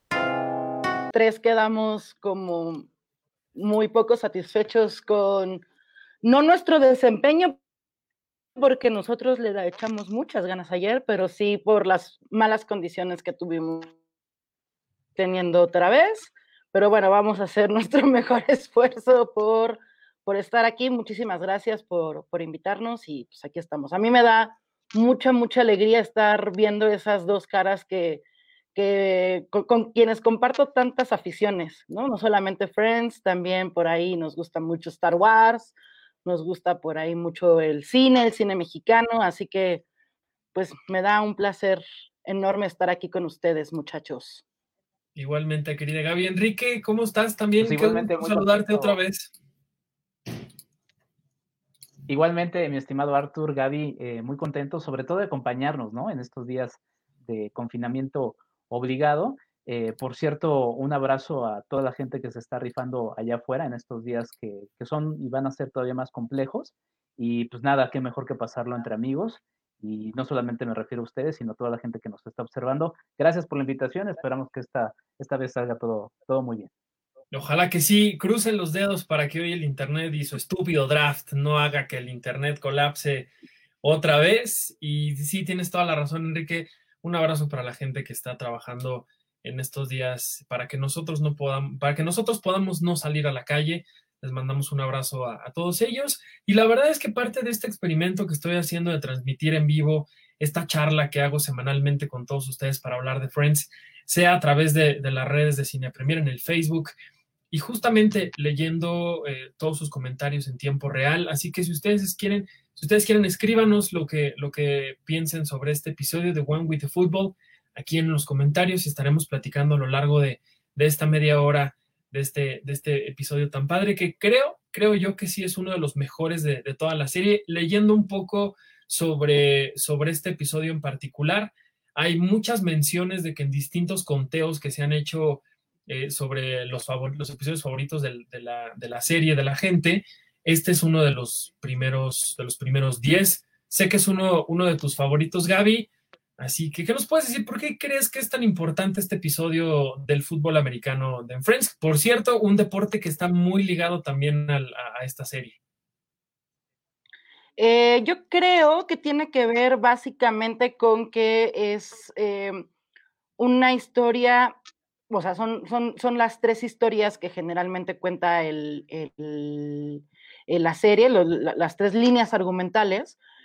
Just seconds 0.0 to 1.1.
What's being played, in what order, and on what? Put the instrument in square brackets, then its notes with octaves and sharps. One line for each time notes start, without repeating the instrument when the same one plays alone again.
[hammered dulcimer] C3 E3 G#3 [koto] F4
[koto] F#4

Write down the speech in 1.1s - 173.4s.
tres quedamos como muy poco satisfechos con no nuestro desempeño, porque nosotros le echamos muchas ganas ayer, pero sí por las malas condiciones que tuvimos teniendo otra vez. Pero bueno, vamos a hacer nuestro mejor esfuerzo por, por estar aquí. Muchísimas gracias por, por invitarnos y pues aquí estamos. A mí me da mucha, mucha alegría estar viendo esas dos caras que, que con, quienes comparto tantas aficiones, ¿no? No solamente Friends, también por ahí nos gusta mucho Star Wars, nos gusta por ahí mucho el cine, el cine mexicano, así que pues me da un placer enorme estar aquí con ustedes, muchachos. Igualmente, querida Gaby. Enrique, ¿cómo estás también? Pues igualmente, saludarte otra vez. Igualmente, mi estimado Artur, Gaby, eh, muy contento, sobre todo de acompañarnos, ¿no? En estos días de confinamiento obligado. Eh, por cierto, un abrazo a toda la gente que se está rifando allá afuera en estos días que, que son y van a ser todavía más complejos. Y pues nada, qué mejor que pasarlo entre amigos y no solamente me refiero a ustedes, sino a toda la gente que nos está observando. Gracias por la invitación, esperamos que esta, esta vez salga todo, todo muy bien. Ojalá que sí, crucen los dedos para que hoy el Internet y su estúpido draft no haga que el Internet colapse otra vez. Y sí, tienes toda la razón, Enrique. Un abrazo para la gente que está trabajando en estos días para que nosotros no podamos, para que nosotros podamos no salir a la calle, les mandamos un abrazo a, todos ellos. Y la verdad es que parte de este experimento que estoy haciendo de transmitir en vivo esta charla que hago semanalmente con todos ustedes para hablar de Friends, sea a través de, las redes de Cine Premier en el Facebook y justamente leyendo eh, todos sus comentarios en tiempo real. Así que si ustedes quieren, si ustedes quieren, escríbanos lo que, lo que piensen sobre este episodio de One with the Football aquí en los comentarios y estaremos platicando a lo largo de, de esta media hora de este, de este episodio tan padre que creo, creo yo que sí es uno de los mejores de, toda la serie. Leyendo un poco sobre, sobre este episodio en particular, hay muchas menciones de que en distintos conteos que se han hecho eh, sobre los, los episodios favoritos de, la, de, la, serie de la gente, este es uno de los primeros, de los primeros 10. Sé que es uno, uno de tus favoritos, Gaby. Así que, ¿qué nos puedes decir? ¿Por qué crees que es tan importante este episodio del fútbol americano de Friends? Por cierto, un deporte que está muy ligado también a, esta serie. Eh, yo creo que tiene que ver básicamente con que es eh, una historia, o sea, son, son, son, las tres historias que generalmente cuenta el, la serie, las tres líneas argumentales